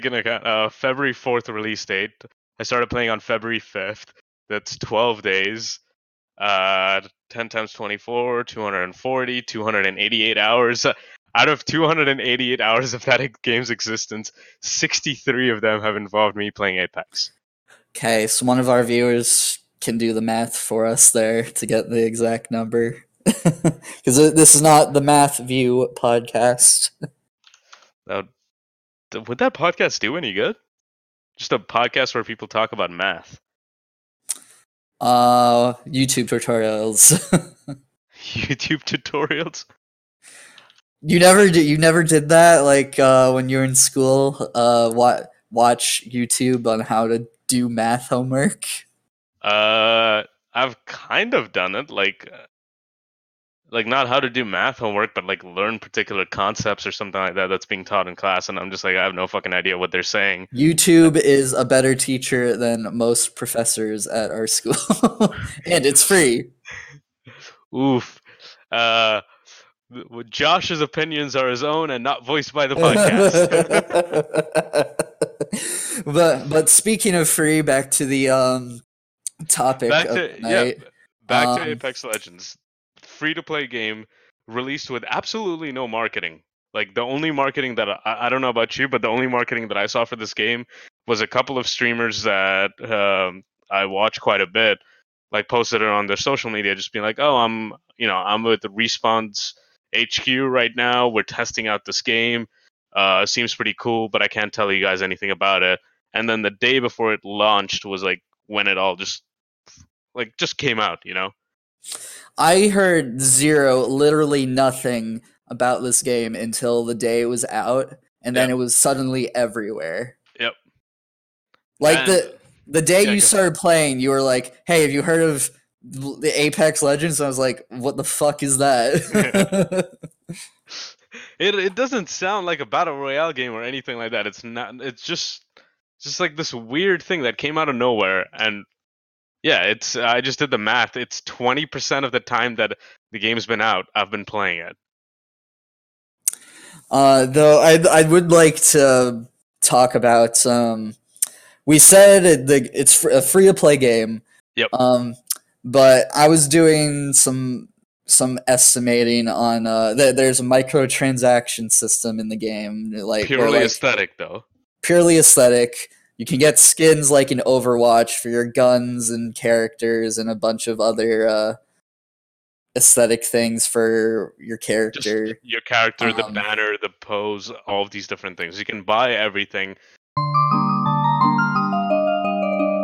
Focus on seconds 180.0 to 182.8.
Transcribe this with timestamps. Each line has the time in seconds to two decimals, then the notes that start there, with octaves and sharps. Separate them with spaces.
180.17 D3 C6
180.34 D6
180.51 G3 A#3 D4 D#6
180.69 D#6
180.86 D3 A5
181.04 A#5
181.20 G3 A#3 D4 C6
181.38 F6
181.55 G3 D#6
181.72 F5
181.90 D4 D#5
182.07 F5
182.24 G3 D#5
182.42 D5
182.53 D5
182.59 D4 D#5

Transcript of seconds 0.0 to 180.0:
into account uh, February 4th release date. I started playing on February 5th. That's 12 days. Uh, 10 times 24, 240, 288 hours. Out of 288 hours of that game's existence, 63 of them have involved me playing Apex. Okay, so one of our viewers can do the math for us there to get the exact number. Because this is not the Math View podcast. Would that podcast do any good? Just a podcast where people talk about math. Uh, YouTube tutorials. YouTube tutorials. you never did. You never did that. Like uh, when you were in school. Uh, wa- watch YouTube on how to do math homework. Uh, I've kind of done it, like, uh, like not how to do math homework, but like learn particular concepts or something like that that's being taught in class, and I'm just like, I have no fucking idea what they're saying. YouTube is a better teacher than most professors at our school, and it's free. Oof. Uh, Josh's opinions are his own and not voiced by the podcast. but but speaking of free, back to the um topic Back of to yeah, back Um, to Apex Legends, free to play game released with absolutely no marketing. Like the only marketing that I, I don't know about you, but the only marketing that I saw for this game was a couple of streamers that um, I watch quite a bit, like posted it on their social media, just being like, "Oh, I'm you know I'm with Respawn's HQ right now. We're testing out this game. Uh, seems pretty cool, but I can't tell you guys anything about it." And then the day before it launched was like when it all just like just came out, you know. I heard zero, literally nothing about this game until the day it was out, and then Yeah. it was suddenly everywhere. Yep. Like And- the the day Yeah, you started playing, you were like, "Hey, have you heard of the Apex Legends?" And I was like, "What the fuck is that?" It it doesn't sound like a battle royale game or anything like that. It's not. It's just just like this weird thing that came out of nowhere. And yeah, it's. I just did the math. It's twenty percent of the time that the game's been out, I've been playing it. Uh, though I I would like to talk about um, we said it, the it's a free to play game. Yep. Um, but I was doing some some estimating on uh, th- there's a microtransaction system in the game, like Purely like, aesthetic, though. purely aesthetic. You can get skins like in Overwatch for your guns and characters and a bunch of other uh, aesthetic things for your Just character. your character, the Um, banner, the pose, all of these different things. You can buy everything,